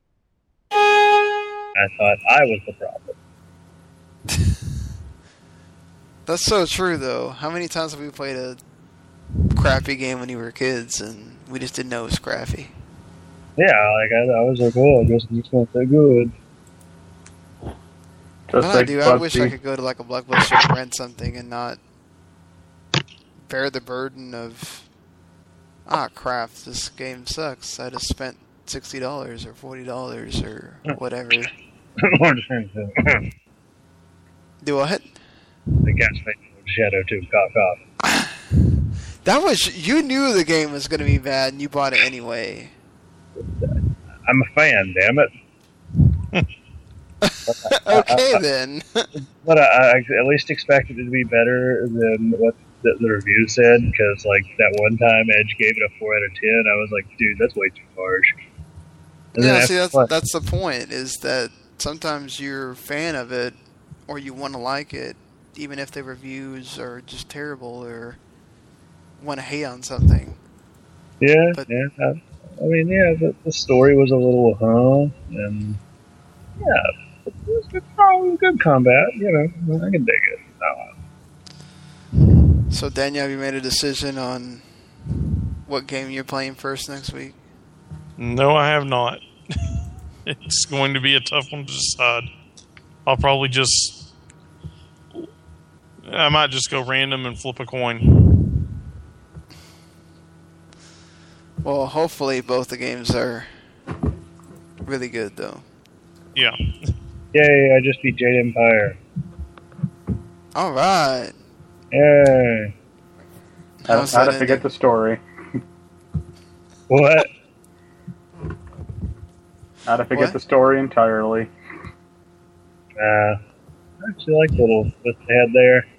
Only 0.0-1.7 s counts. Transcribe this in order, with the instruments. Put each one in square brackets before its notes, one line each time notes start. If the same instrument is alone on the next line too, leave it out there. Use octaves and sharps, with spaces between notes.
[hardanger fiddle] G#4